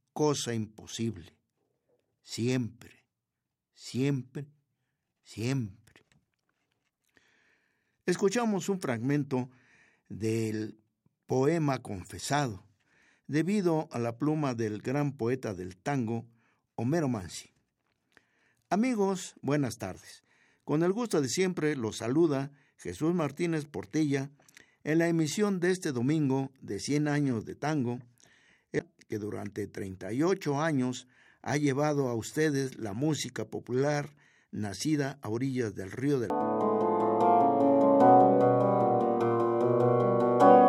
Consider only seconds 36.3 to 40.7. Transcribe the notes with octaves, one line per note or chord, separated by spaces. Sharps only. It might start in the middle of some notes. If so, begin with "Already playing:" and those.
Already playing: D3 A3 B3
A2
G#3
F3
A2
F3 A#3
C#3
C#3
G#3
B2 B3
G3
B2
G3
A#2
A#2
A#2
A#2
B2
B2
G3
B2
G3 B3 C#4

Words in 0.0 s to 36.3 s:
cosa imposible, siempre, siempre, siempre. Escuchamos un fragmento del poema confesado, debido a la pluma del gran poeta del tango, Homero Mansi. Amigos, buenas tardes. Con el gusto de siempre los saluda Jesús Martínez Portilla en la emisión de este domingo de 100 años de tango, que durante 38 años ha llevado a ustedes la música popular nacida a orillas del Río de